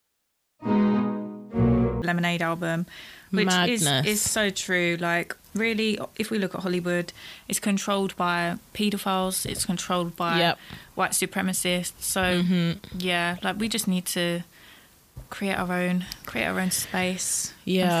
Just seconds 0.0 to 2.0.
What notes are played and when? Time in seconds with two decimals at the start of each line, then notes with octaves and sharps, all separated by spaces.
0.65 B2 G#3 B3 D#4
1.53 B1 A#2 F#3 A#3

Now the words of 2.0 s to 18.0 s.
Lemonade album, which is Madness. is so true. Like really, if we look at Hollywood, it's controlled by paedophiles. It's controlled by Yep. white supremacists. So Mm-hmm. yeah, like we just need to create our own create our own space. Yeah.